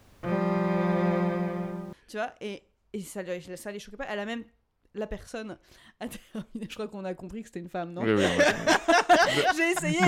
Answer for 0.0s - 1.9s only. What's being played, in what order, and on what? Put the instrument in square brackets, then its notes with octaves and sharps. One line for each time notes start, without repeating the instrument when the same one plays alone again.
[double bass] F3 G3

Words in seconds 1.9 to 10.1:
Tu vois Et, et ça les choquait pas. Elle a même. La personne a terminé. Je crois qu'on a compris que c'était une femme, non Oui, oui, J'ai essayé.